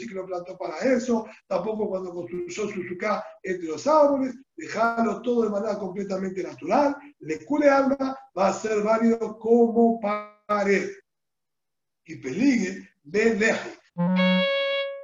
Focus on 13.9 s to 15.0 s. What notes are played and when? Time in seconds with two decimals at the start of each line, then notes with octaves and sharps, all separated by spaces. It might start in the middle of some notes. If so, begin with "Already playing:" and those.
13.98 F3
14.08 F#3
14.16 C#5